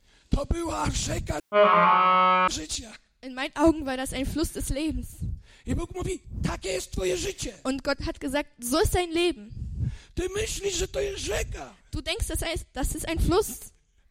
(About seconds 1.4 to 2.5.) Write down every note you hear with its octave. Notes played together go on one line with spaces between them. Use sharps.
G#3
F#3
F3
F#3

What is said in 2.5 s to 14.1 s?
życia. In meinen Augen war das ein Fluss des Lebens. I Bóg mówi, takie jest twoje życie. Und Gott hat gesagt, so ist dein Leben. Ty myślisz, że to jest rzeka. Du denkst, das ist, das ist ein Fluss.